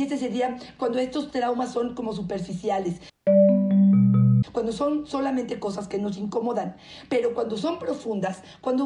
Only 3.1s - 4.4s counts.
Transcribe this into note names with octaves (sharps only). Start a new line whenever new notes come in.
G3 D5
B3
G3
B2
B2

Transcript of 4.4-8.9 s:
cuando son solamente cosas que nos incomodan. Pero cuando son profundas, cuando